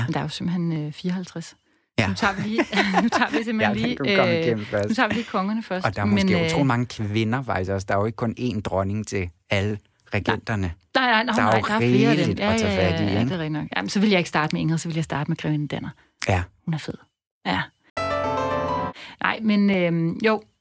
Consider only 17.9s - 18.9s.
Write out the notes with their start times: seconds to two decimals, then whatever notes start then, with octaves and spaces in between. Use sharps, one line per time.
17.97 F#1 E5
18.10 D5
18.24 C3 A4
18.37 C5
18.51 E2 D5
18.68 B5
18.77 F#3